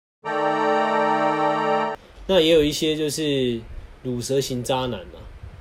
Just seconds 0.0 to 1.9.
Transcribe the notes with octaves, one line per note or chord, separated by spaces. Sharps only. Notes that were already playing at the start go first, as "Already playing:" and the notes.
D#3 A3 A4 D5 G5 A#5